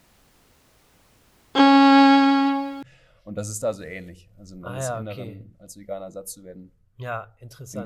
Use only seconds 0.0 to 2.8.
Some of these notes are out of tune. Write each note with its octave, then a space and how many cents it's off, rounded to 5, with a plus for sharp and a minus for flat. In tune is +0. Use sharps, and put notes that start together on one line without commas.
C#4 -10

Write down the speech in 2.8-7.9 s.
und das ist da so ähnlich. Also Ah ja, okay. als Veganer satt zu werden, Ja, in interessant.